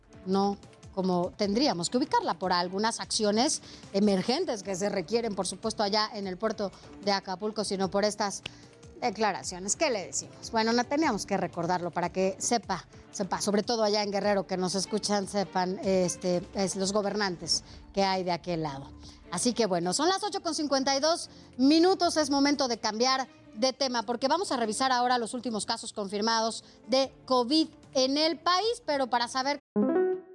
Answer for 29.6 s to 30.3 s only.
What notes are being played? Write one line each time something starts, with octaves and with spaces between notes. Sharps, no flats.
G#3
C4
E4
F#4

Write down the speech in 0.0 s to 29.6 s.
No como tendríamos que ubicarla por algunas acciones emergentes que se requieren, por supuesto, allá en el puerto de Acapulco, sino por estas declaraciones. ¿Qué le decimos? Bueno, no teníamos que recordarlo para que sepa, sepa, sobre todo allá en Guerrero que nos escuchan, sepan este, es los gobernantes que hay de aquel lado. Así que bueno, son las 8.52 minutos, es momento de cambiar de tema porque vamos a revisar ahora los últimos casos confirmados de COVID en el país, pero para saber